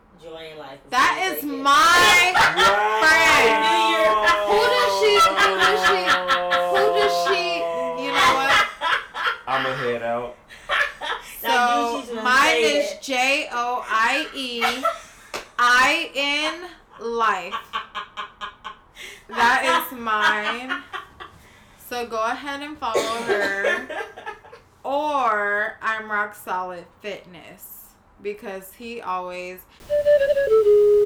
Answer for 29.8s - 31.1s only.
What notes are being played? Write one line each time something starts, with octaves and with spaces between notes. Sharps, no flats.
D5
D5
C#5
D5
C#5
A4
G#4